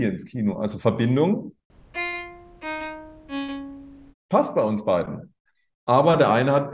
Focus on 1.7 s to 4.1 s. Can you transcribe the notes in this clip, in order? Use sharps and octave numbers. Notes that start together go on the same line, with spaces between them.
F4
D#4
C#4